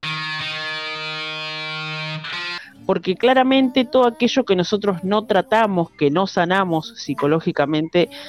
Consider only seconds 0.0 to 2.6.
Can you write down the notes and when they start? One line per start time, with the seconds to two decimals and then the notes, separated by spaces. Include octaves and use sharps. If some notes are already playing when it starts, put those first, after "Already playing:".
0.03 D#3
0.41 D#3
2.33 F3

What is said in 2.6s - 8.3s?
porque claramente todo aquello que nosotros no tratamos, que no sanamos psicológicamente,